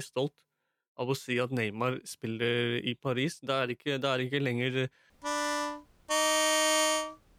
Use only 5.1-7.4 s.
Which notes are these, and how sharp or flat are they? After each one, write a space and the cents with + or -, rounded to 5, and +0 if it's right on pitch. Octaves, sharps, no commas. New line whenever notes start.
D4 +5 B5 +0
D#4 +0 D6 -30